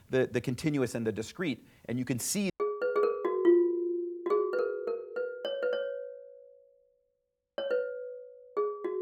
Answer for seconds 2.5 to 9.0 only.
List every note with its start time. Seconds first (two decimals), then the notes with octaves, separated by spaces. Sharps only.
2.60 G#4
2.82 B4
2.96 G#4
3.03 A#4
3.25 F#4
3.45 F4
4.26 F#4
4.30 G#4
4.53 B4
4.59 A#4
4.87 A#4
5.16 B4
5.45 C#5
5.63 B4
5.73 C#5
7.58 C#5
7.71 B4
8.57 G#4
8.84 F#4